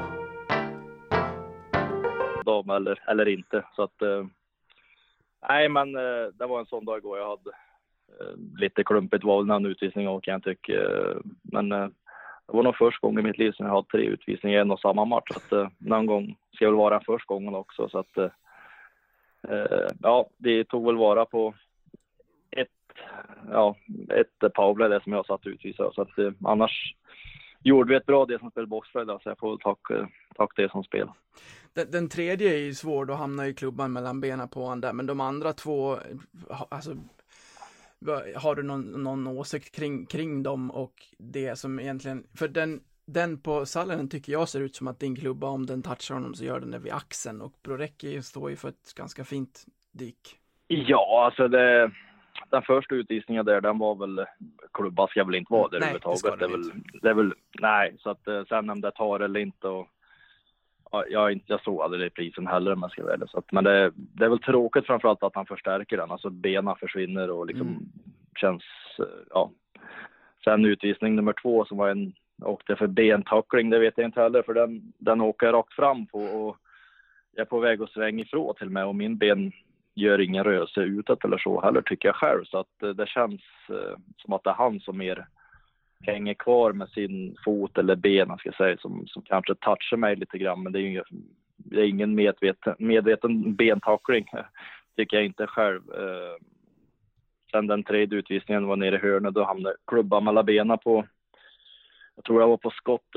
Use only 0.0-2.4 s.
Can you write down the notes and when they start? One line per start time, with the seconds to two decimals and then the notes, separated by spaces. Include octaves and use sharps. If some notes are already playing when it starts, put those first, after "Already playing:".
Already playing: F2 C3 E3 A#4
0.50 D3 A3 E4 G4
1.12 F2 C3 E3 A#3 E4 A4
1.73 G2 D3 F3 A3 D4 G4
1.89 G4
2.04 A#4
2.20 C5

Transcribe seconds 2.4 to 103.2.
dag eller, eller inte. Så att, eh, nej, men eh, det var en sån dag igår. Jag hade lite klumpigt var väl en utvisning och kan jag tycka. Men det var nog första gången i mitt liv som jag hade tre utvisningar i en och samma match. Så att, någon gång ska väl vara den första gången också. Så att, ja, vi tog väl vara på ett, ja, ett powerplay det som jag satt utvisad. Så att, annars gjorde vi ett bra del som spelade boxplay där, så jag får väl tacka, tacka det som spel. Den, den tredje är ju svår, då hamnar ju klubban mellan benen på honom där, men de andra två, alltså, har du någon, någon åsikt kring, kring dem och det som egentligen, för den den på Sallinen tycker jag ser ut som att din klubba, om den touchar honom så gör den det vid axeln och Brorecki står ju för ett ganska fint dyk. Ja, alltså det, den första utvisningen där, den var väl, klubba ska väl inte vara där Nej, det överhuvudtaget. Det, är den väl, det är väl, nej, så att eh, sen om det tar eller inte och ja, jag, inte, jag såg aldrig reprisen heller om jag ska vara ärlig. Så att, men det, det är väl tråkigt framförallt att han förstärker den, alltså benen försvinner och liksom Mm. känns, eh, ja. Sen utvisning nummer två som var en, åkte för bentackling, det vet jag inte heller för den, den åker jag rakt fram på och jag är på väg att svänga ifrån till och med och min ben gör ingen rörelse utåt eller så heller tycker jag själv. Så att eh, det känns eh, som att det är han som mer hänger kvar med sin fot eller ben, jag ska säga, som, som kanske touchar mig lite grann. Men det är ju ingen, det är ingen medveten, medveten bentackling, tycker jag inte själv. Eh, sen den tredje utvisningen var nere i hörnet, då hamnade klubban mellan benen på, jag tror jag var på skott